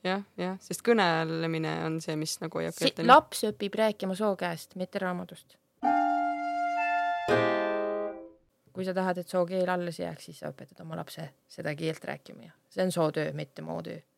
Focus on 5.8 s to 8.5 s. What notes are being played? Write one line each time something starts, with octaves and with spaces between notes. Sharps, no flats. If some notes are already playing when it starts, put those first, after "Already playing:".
D4 F5 G5 G#5
A5
G#3 E4 G4 G#4 C5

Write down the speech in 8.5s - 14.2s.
kui sa tahad, et soo keel alles jääks, siis sa õpetad oma lapse seda keelt rääkima ja see on sootöö, mitte mootöö.